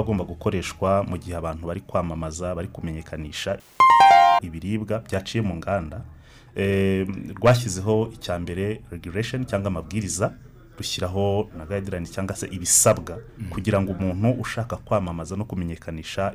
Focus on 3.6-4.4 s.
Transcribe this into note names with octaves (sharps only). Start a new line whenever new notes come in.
C6
A#5
G5
F5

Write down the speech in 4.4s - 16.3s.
ibiribwa byaciye mu nganda. Rwashyizeho icya mbere regulation cyangwa amabwiriza rushyiraho na guideline cyangwa se ibisabwa kugira ngo umuntu ushaka kwamamaza no kumenyekanisha